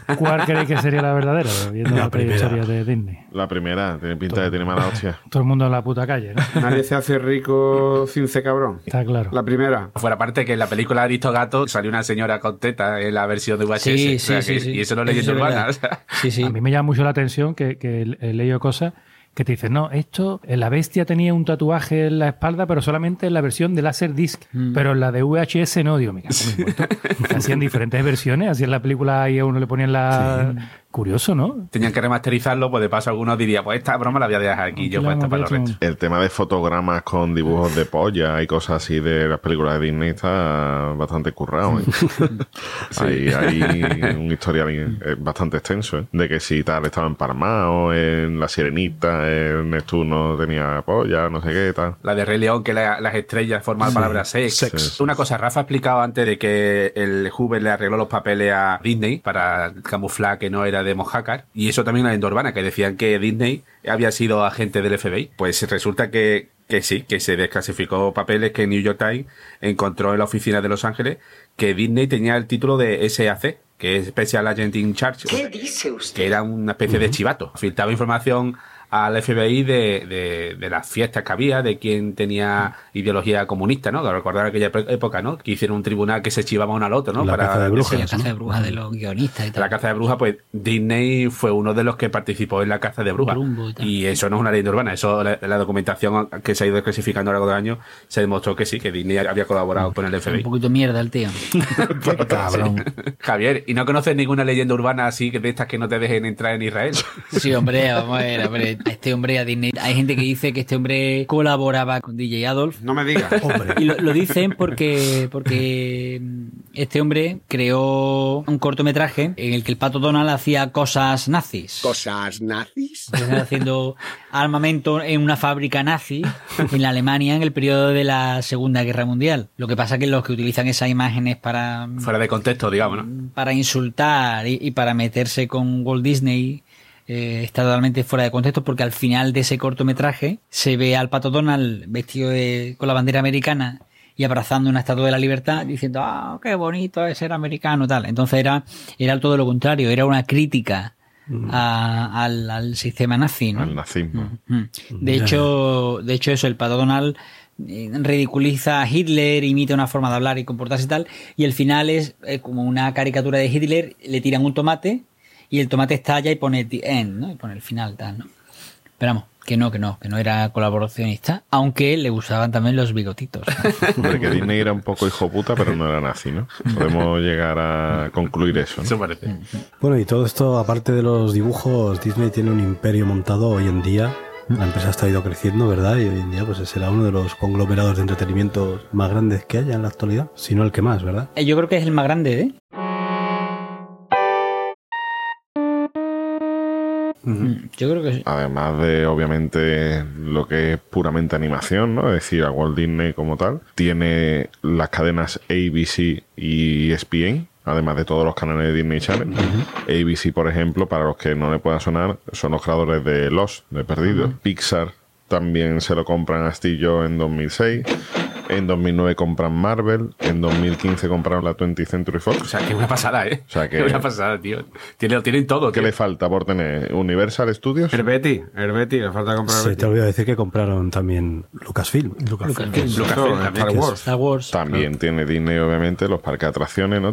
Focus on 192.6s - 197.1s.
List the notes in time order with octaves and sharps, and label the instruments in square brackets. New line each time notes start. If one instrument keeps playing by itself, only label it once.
[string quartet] F3 F#3 G#3
[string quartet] G4 A4 D5 [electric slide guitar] B4 G5
[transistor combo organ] A#5
D4
D#4
D#4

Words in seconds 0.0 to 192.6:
¿Cuál creéis que sería la verdadera? Viendo La la, primera. de Disney. La primera, tiene pinta de que tiene mala hostia. Todo el mundo en la puta calle, ¿no? Nadie se hace rico sin ser cabrón. Está claro. La primera. Fuera parte que en la película Aristogato salió una señora con teta en la versión de VHS. Sí, o sea sí, que- sí, sí. Y eso no es leyenda urbana. o sea. Sí, sí. A mí me llama mucho la atención que, que he leído cosas que te dicen, no, esto, eh, la bestia tenía un tatuaje en la espalda, pero solamente en la versión de Laserdisc, pero en la de VHS no, digo, me cago en mi muerto. Hacían diferentes versiones, así en la película y a uno le ponían la... Curioso, ¿no? Tenían que remasterizarlo, pues de paso algunos dirían, pues esta broma la voy a dejar aquí, yo puesta hemos para los restos. El tema de fotogramas con dibujos de polla y cosas así de las películas de Disney está bastante currado. ¿eh? hay, hay un historial eh, bastante extenso ¿eh? de que si tal estaba emparmado en La Sirenita, en Neptuno tenía polla, no sé qué tal. La de Rey León, que la- las estrellas forman la palabra sex. Sex. Una cosa, Rafa ha explicado antes de que el Hoover le arregló los papeles a Disney para camuflar que no era era de Mojácar, y eso también una leyenda urbana, que decían que Disney había sido agente del FBI. Pues resulta que, que sí, que se desclasificó papeles que New York Times encontró en la oficina de Los Ángeles que Disney tenía el título de SAC, que es Special Agent in Charge, ¿Qué dice usted? que era una especie de chivato. Filtraba información al FBI de, de, de las fiestas que había, de quién tenía ideología comunista, ¿no? Que recordar aquella época, ¿no? Que hicieron un tribunal que se chivaban uno al otro, ¿no? La caza de brujas, Sí, la caza de brujas de los guionistas y tal. La caza de brujas, pues Disney fue uno de los que participó en la caza de brujas. Y eso no es una leyenda urbana, eso la, la documentación que se ha ido desclasificando a lo largo del año se demostró que sí, que Disney había colaborado con el Un FBI. poquito mierda el tío. Cabrón. Javier, ¿y no conoces ninguna leyenda urbana así que de estas que no te dejen entrar en Israel? Sí, hombre, vamos a ver, hombre, a este hombre a Disney. Hay gente que dice que este hombre colaboraba con DJ Adolf. No me digas. Y lo, lo dicen porque, porque mm, este hombre creó un cortometraje en el que el pato Donald hacía cosas nazis. ¿Cosas nazis? Haciendo armamento en una fábrica nazi en la Alemania en el periodo de la Segunda Guerra Mundial. Lo que pasa que los que utilizan esas imágenes para, Fuera de contexto, digamos, ¿no? para insultar y, y para meterse con Walt Disney eh, está totalmente fuera de contexto porque al final de ese cortometraje se ve al pato Donald vestido de- con la bandera americana y abrazando una estatua de la libertad diciendo ah qué bonito es ser americano tal entonces era era todo lo contrario era una crítica a- al, al sistema nazi ¿no? Al nazismo. Mm. De hecho, de hecho eso, el pato Donald eh, ridiculiza a Hitler, imita una forma de hablar y comportarse y tal, y el final es eh, como una caricatura de Hitler, le tiran un tomate y el tomate estalla y pone the end, ¿no? Y pone el final tal, ¿no? Pero vamos, que no, que no, que no era colaboracionista, aunque le gustaban también los bigotitos. Porque Disney era un poco hijo puta, pero no era nazi, ¿no? Podemos llegar a concluir eso, ¿no? Eso parece. Bueno, y todo esto, aparte de los dibujos, Disney tiene un imperio montado hoy en día. La empresa está ido creciendo, ¿verdad? Y hoy en día pues será uno de los conglomerados de entretenimiento más grandes que haya en la actualidad, si no el que más, ¿verdad? Eh, Yo creo que es el más grande, ¿eh?